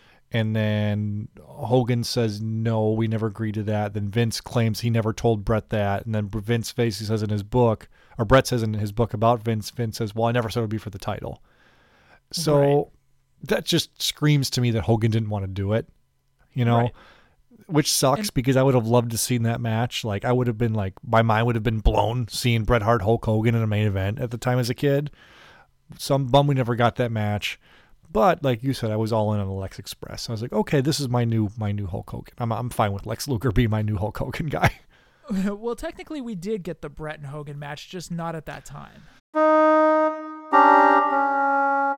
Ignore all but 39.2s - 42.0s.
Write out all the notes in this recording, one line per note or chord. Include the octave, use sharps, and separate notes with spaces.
D#4
C#4 D4 G4 A#5
C#4